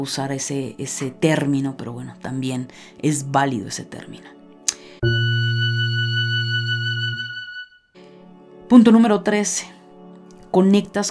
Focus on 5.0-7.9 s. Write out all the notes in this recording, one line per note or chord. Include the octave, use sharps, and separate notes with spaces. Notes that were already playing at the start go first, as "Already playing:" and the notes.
A#2 F#6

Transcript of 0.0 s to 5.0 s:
usar ese, ese término, pero bueno, también es válido ese término.